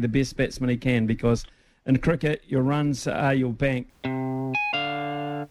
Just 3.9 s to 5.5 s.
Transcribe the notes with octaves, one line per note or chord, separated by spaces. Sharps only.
C3
G#5
D3 F5